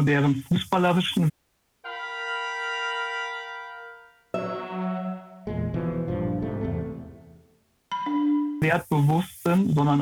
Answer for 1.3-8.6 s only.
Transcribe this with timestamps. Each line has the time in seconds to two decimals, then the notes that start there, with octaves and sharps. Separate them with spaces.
1.84 A#4 F5 G5 B5
4.34 F#3 E5
5.47 E2 A#2 G#3
5.74 B2 E3 F3
6.08 A#1 G2 F3
6.42 G#2 C3 A3
6.61 E2 C3 A3
7.92 B5
8.06 D4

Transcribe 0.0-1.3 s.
deren fußballerischen